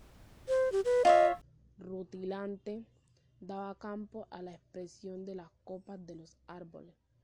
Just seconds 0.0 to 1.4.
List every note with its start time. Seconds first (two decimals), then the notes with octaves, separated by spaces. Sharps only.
0.48 C5
0.72 G4
0.85 B4
1.05 F4 C#5 D#5 E5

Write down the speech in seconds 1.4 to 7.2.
rutilante, daba campo a la expresión de las copas de los árboles.